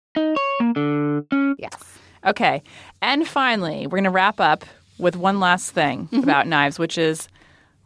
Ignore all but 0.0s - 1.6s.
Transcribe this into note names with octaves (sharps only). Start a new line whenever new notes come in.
D#4
C#5
A#3
D3
C#4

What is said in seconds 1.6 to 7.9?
Yes. Okay. And finally, we're going to wrap up with one last thing Mm-hmm. about knives, which is